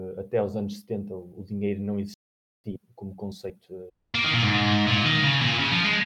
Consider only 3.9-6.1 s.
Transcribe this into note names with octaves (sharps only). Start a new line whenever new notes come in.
A#3
D#3
A#2
G#2
A#2
D#3
C#3
A#2
C#3
F3
G#3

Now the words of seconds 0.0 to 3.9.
até aos anos 70 o, dinheiro não existia como conceito